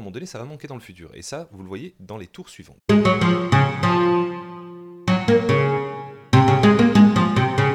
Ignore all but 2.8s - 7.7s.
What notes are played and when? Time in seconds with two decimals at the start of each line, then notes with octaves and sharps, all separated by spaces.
2.89 G#3
3.05 F#3
3.21 F3
3.52 C#3
3.83 F3
5.08 F#3
5.28 A#3
5.49 C#3
6.33 C3
6.48 C#3
6.63 G#3
6.79 A#3
6.95 G#3
7.16 F3
7.36 C3
7.58 C#3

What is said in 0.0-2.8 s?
moment donné ça va manquer dans le futur. Et ça, vous le voyez dans les tours suivants.